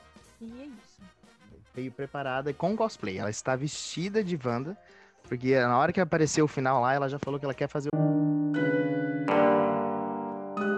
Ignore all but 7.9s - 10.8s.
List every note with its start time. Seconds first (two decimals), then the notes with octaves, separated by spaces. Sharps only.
7.93 D#3 D4
8.54 C#3 B4 F#6
9.28 G2 D3 A#3
10.57 G#3 G4 D#6 F#6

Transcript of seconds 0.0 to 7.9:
E é isso. Veio preparada com cosplay. Ela está vestida de Wanda, porque na hora que apareceu o final lá, ela já falou que ela quer fazer